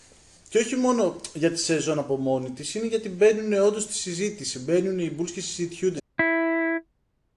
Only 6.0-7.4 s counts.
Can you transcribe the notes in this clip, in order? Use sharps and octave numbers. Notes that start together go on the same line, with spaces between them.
E4